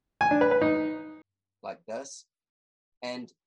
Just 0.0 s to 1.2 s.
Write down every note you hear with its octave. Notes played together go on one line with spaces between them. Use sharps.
G#5
D4
B4
B4
D#4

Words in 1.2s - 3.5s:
like this. And